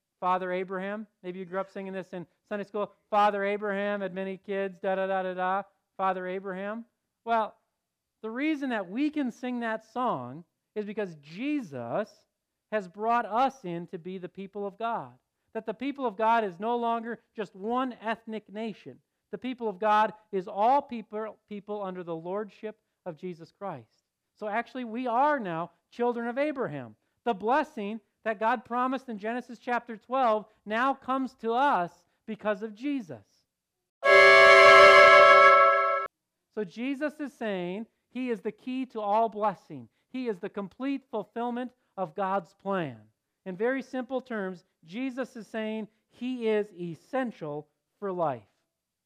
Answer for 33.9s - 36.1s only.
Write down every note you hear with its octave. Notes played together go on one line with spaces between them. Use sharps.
G4 C#5 D5 E5 C6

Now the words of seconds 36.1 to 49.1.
So Jesus is saying he is the key to all blessing, he is the complete fulfillment of God's plan. In very simple terms, Jesus is saying he is essential for life.